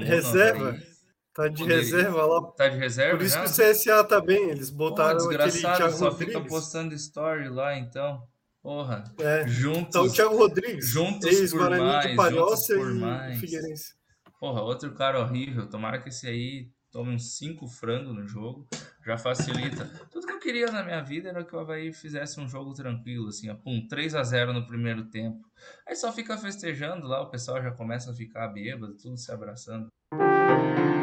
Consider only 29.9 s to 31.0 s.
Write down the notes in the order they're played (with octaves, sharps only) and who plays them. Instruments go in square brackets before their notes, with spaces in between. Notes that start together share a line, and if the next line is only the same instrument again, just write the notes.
[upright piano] D#3
[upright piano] D3 F3 [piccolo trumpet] G4
[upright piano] F3
C3 D#3
D3 F3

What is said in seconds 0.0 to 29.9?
Reserva? Tá de Poderia. reserva lá. Tá de reserva? Por isso já? que o CSA tá bem. Eles botaram desgraçado, aquele Thiago só Rodrigues. fica postando story lá, então. Porra. É. Juntos. Então, o Thiago Rodrigues. Juntos por mais. Juntos por mais. Figueirense. Porra, outro cara horrível. Tomara que esse aí tome uns 5 frangos no jogo. Já facilita. Tudo que eu queria na minha vida era que o Havaí fizesse um jogo tranquilo, assim, ó, pum, 3 a 0 no primeiro tempo. Aí só fica festejando lá, o pessoal já começa a ficar bêbado, tudo se abraçando